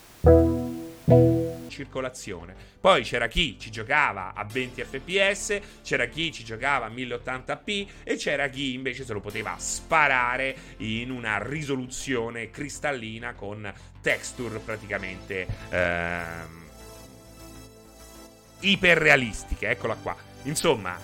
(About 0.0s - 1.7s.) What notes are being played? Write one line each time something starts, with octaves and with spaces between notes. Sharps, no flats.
E2 B2 B3 E4
E2 B2 B3 E4